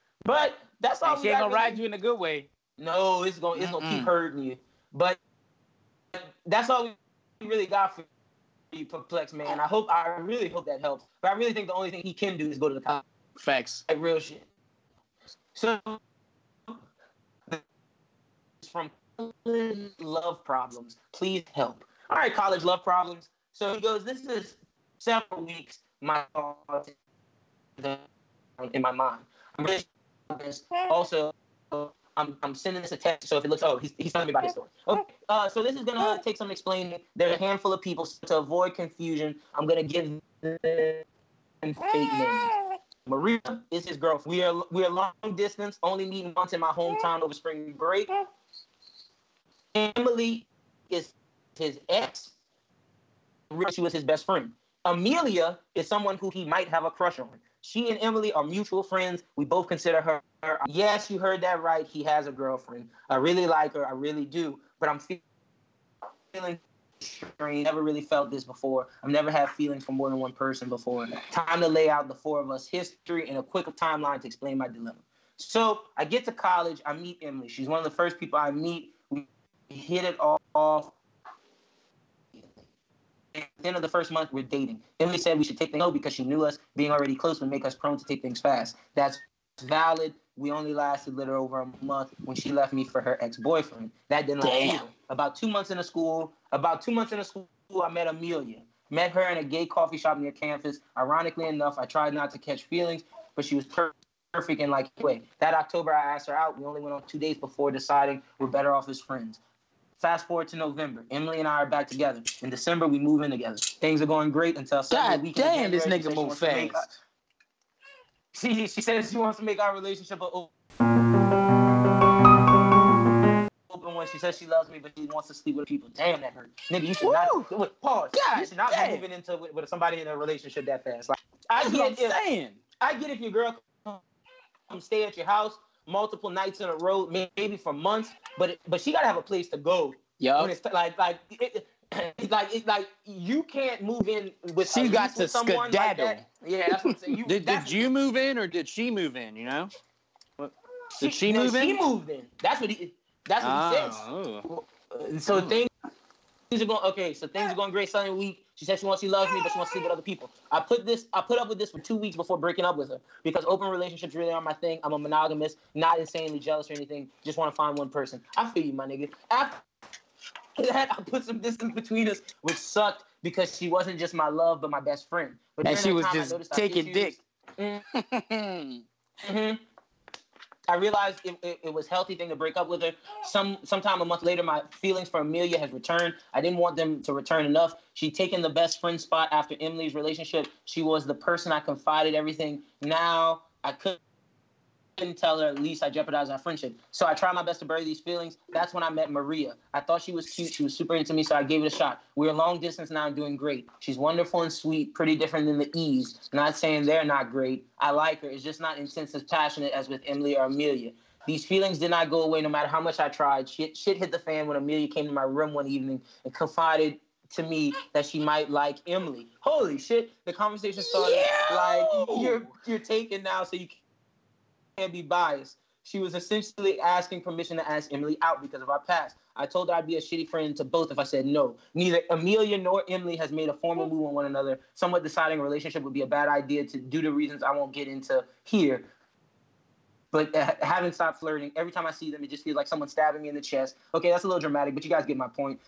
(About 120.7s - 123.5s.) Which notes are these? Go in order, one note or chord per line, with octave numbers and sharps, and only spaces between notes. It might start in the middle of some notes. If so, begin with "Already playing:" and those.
A#2
A#2
G3
G3
B2
B2
G3
G3 C#6
B2
D#6
B2
C#6
G3
G#3 C#6
A#2
A#2
G#3